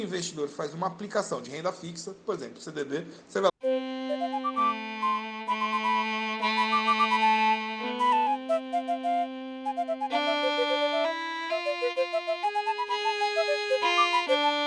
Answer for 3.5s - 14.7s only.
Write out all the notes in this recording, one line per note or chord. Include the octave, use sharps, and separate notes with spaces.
C4 C5
D5
F5
G#5
D6
A3 D6
C6
A3 B5
C6
C6
B5
A3 B5
B5
D6
D6
D6
B5
A5
B3
B5
A5
C4 G#5
E5
F5
F5
F5
G#5
F5
E5
G#5
D4 F5
E5
C5
B4
C5
D5
E5
E4
F4 E5
D5
B4
F4 C5
E5
E5
G#4 G#5
G#5
A5
B5
G#4 B5
A5
G#5
E5
D5
C5
F4 B5
D6
B5
D4 C5
A5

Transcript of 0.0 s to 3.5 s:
investidor faz uma aplicação de renda fixa, por exemplo, CDB, você vai